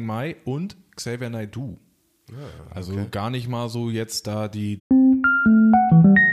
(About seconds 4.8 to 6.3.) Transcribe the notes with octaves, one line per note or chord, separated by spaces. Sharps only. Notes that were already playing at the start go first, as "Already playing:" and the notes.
C4
F6
A3
F#5
E3
G3
A#6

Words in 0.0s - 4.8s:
Mai und Xavier Naidoo. Also gar nicht mal so jetzt da die,